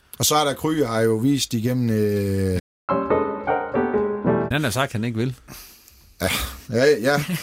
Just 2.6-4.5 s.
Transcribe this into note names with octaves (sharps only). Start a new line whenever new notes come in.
G3 C#4 C6 E6
G#3 C#4 A4 B4 D#5
A#4 C5 D#5 F#5 G5
B3 G4 A4 C#5
G#3
B2 E3 G3 A3